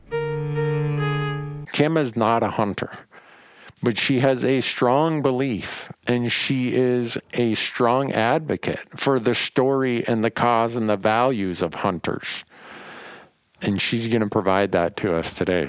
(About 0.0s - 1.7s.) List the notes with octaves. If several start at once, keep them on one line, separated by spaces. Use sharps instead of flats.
D3 A#4
A#4
G#4